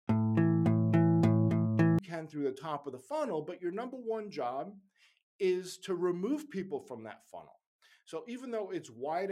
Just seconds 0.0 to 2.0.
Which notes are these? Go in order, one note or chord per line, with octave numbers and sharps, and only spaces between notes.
A2
E3
A2
E3
A2
A2
E3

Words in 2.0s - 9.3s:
can through the top of the funnel, but your number one job is to remove people from that funnel. So even though it's wide